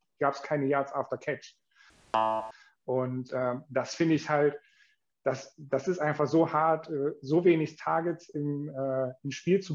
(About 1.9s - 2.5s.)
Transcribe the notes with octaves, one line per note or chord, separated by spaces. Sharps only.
A2